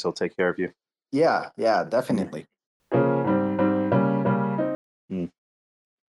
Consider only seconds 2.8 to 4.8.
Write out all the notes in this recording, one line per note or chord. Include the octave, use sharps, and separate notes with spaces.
C#3 F3 A#3 C#4 G#4
G#2 G3 C4
G#2 G3 C4
C#3 G3 A#3 C#4
C#3 G3 A#3 C#4
C4 D#4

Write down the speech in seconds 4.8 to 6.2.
Hmm.